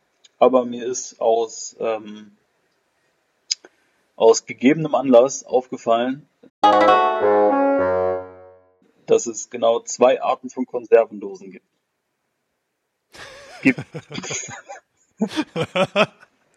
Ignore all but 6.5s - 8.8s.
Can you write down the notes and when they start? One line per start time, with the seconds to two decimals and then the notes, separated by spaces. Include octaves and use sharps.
6.63 G#2 G#4
6.72 F#4
6.81 E4
6.88 F#4
6.93 A3
7.21 G#2
7.49 C#4
7.79 F#2